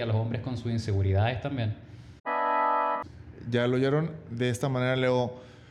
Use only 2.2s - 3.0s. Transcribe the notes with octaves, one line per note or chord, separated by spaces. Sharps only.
B3 D4 D#5 E5 G#5 B5